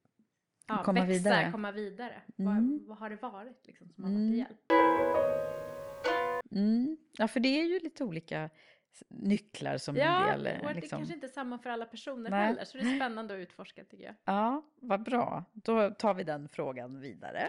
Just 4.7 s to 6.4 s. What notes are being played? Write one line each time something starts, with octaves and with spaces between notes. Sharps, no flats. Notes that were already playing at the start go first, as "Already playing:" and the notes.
Already playing: B3 E4 G#4 B4 C#5
A#4 C5
B4 C#5
C#5 D#5
B3 D4 F4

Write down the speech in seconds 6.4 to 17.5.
Mm. Ja, för det är ju lite olika nycklar som Ja, en del... eh, och det liksom... kanske inte är samma för alla personer Nej. heller, så det är spännande att utforska tycker jag. Ja, vad bra. Då tar vi den frågan vidare.